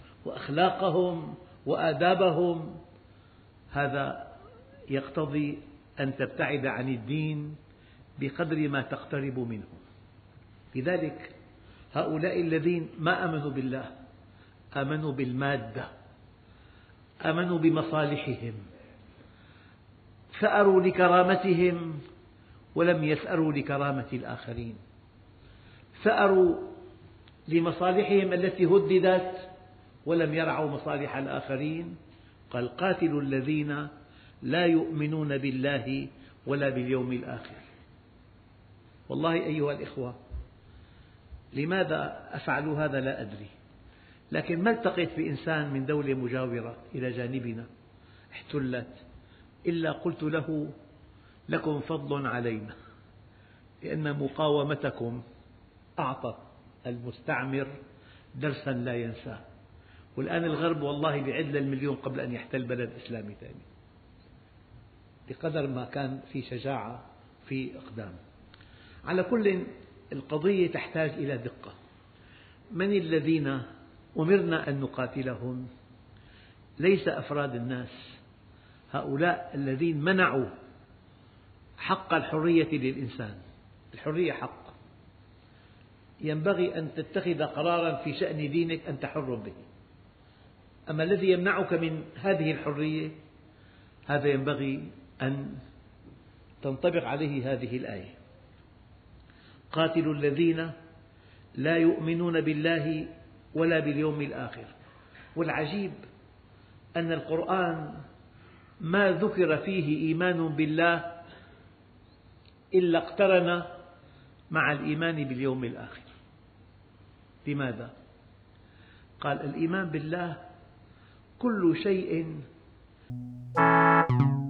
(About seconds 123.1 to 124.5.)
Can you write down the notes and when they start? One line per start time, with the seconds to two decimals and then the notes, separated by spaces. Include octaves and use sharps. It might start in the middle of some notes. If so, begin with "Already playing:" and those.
Already playing: B2
123.56 E3 C#4 A4
124.09 B2
124.20 C#3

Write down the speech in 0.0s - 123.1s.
وأخلاقهم وآدابهم. هذا يقتضي أن تبتعد عن الدين بقدر ما تقترب منه. لذلك هؤلاء الذين ما آمنوا بالله آمنوا بالمادة. آمنوا بمصالحهم ثأروا لكرامتهم ولم يثأروا لكرامة الآخرين. ثأروا لمصالحهم التي هددت ولم يرعوا مصالح الآخرين. قال قاتلوا الذين لا يؤمنون بالله ولا باليوم الآخر. والله أيها الإخوة لماذا أفعل هذا لا أدري. لكن ما التقيت بإنسان من دولة مجاورة إلى جانبنا؟ احتلت. إلا قلت له لكم فضل علينا لأن مقاومتكم أعطت المستعمر درسا لا ينساه. والآن الغرب والله بيعد للمليون قبل أن يحتل بلد إسلامي ثاني. بقدر ما كان في شجاعة في إقدام. على كل القضية تحتاج إلى دقة. من الذين أمرنا أن نقاتلهم. ليس أفراد الناس. هؤلاء الذين منعوا حق الحرية للإنسان. الحرية حق. ينبغي أن تتخذ قرارا في شأن دينك أنت حر به. أما الذي يمنعك من هذه الحرية هذا ينبغي أن تنطبق عليه هذه الآية. قاتلوا الذين لا يؤمنون بالله ولا باليوم الآخر. والعجيب أن القرآن ما ذكر فيه إيمان بالله إلا اقترن مع الإيمان باليوم الآخر. لماذا؟ قال الإيمان بالله كل شيء